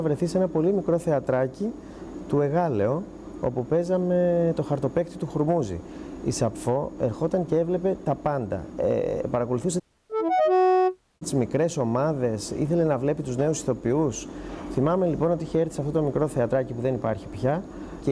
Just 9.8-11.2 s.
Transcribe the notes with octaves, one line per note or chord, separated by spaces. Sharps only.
A4
E4
F#5
D#5
F#4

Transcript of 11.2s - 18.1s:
τις μικρές ομάδες, ήθελε να βλέπει τους νέους ηθοποιούς. Θυμάμαι λοιπόν ότι είχε έρθει σε αυτό το μικρό θεατράκι που δεν υπάρχει πια και